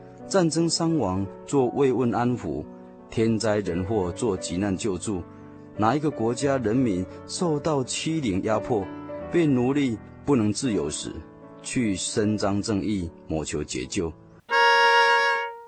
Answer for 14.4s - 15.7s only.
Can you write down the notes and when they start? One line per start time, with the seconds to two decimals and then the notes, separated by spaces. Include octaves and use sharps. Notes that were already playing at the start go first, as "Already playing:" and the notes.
14.52 A#4 C#5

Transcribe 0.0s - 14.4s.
战争伤亡做慰问安抚，天灾人祸做急难救助。哪一个国家人民受到欺凌压迫，被奴隶不能自由时，去伸张正义，谋求解救。